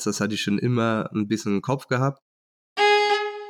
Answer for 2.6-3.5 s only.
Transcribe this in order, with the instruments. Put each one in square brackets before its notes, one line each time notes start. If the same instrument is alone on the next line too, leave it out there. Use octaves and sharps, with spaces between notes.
[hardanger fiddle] G#4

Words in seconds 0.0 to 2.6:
Das hatte ich schon immer ein bisschen im Kopf gehabt.